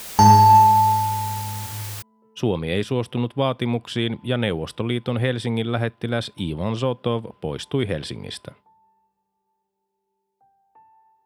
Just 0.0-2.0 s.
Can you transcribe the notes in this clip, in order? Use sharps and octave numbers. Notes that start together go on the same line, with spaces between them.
G#2 A5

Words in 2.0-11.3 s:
Suomi ei suostunut vaatimuksiin ja Neuvostoliiton Helsingin lähettiläs Ivan Zotov poistui Helsingistä.